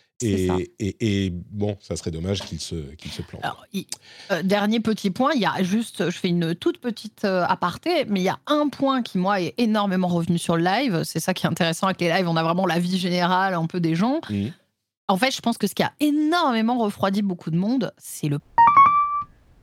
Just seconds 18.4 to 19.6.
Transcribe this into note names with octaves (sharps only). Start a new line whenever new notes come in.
A#5
D6
C#6
D6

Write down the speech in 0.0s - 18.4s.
Et, et, bon, ça serait dommage qu'il se, qu'il se plante. Euh, dernier petit point, il y a juste, je fais une toute petite euh, aparté, mais il y a un point qui, moi, est énormément revenu sur le live. C'est ça qui est intéressant avec les lives. On a vraiment la vie générale un peu des gens. Mmh. En fait, je pense que ce qui a énormément refroidi beaucoup de monde, c'est le